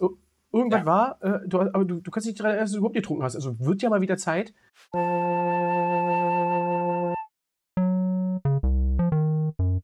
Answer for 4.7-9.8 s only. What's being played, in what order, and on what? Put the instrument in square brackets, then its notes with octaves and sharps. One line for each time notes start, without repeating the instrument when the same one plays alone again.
[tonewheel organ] F3 [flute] A5
[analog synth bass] F#3
C#3
C2
F3
D#3
F#2